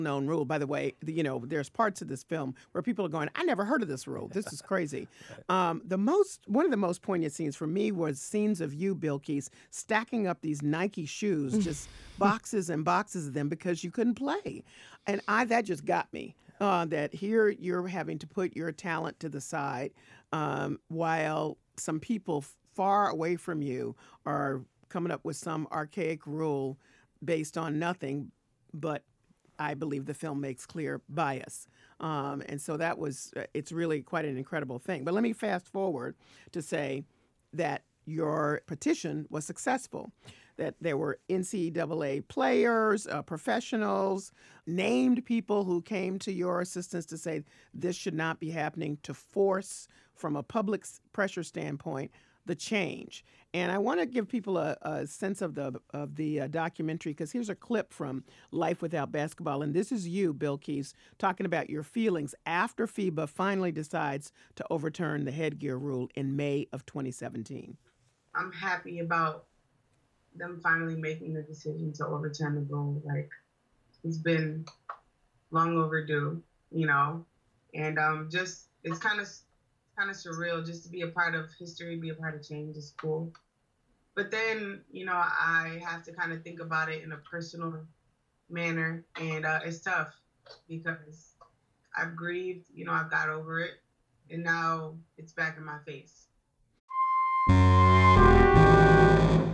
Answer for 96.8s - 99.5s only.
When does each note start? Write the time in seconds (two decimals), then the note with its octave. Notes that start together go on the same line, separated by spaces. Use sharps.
96.92 C6
97.49 F#2
98.16 E1 F#4 G4
98.54 A1 D#3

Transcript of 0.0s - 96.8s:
known rule. By the way, you know, there's parts of this film where people are going, "I never heard of this rule. This is crazy." um, the most one of the most poignant scenes for me was scenes of you, Bilquis, stacking up these Nike shoes, just boxes and boxes of them because you couldn't play, and I that just got me. Uh, that here you're having to put your talent to the side um, while some people far away from you are coming up with some archaic rule based on nothing but I believe the film makes clear bias. Um, and so that was, uh, it's really quite an incredible thing. But let me fast forward to say that your petition was successful, that there were NCAA players, uh, professionals, named people who came to your assistance to say this should not be happening, to force, from a public pressure standpoint, the change. And I want to give people a, a sense of the of the uh, documentary because here's a clip from Life Without Basketball, and this is you, Bilquis, talking about your feelings after FIBA finally decides to overturn the headgear rule in May of 2017. I'm happy about them finally making the decision to overturn the rule. Like it's been long overdue, you know, and um, just it's kind of kind of surreal just to be a part of history, be a part of change is cool. But then, you know, I have to kind of think about it in a personal manner, and uh, it's tough because I've grieved, you know, I've got over it, and now it's back in my face.